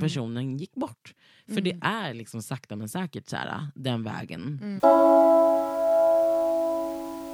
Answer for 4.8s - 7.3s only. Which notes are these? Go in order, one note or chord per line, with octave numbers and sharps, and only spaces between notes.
C#4 E4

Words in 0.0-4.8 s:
personen gick bort. För det är liksom sakta men säkert så här, den vägen Mm.